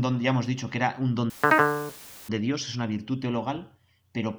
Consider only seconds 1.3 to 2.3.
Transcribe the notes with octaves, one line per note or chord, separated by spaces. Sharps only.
D3
D#4
D3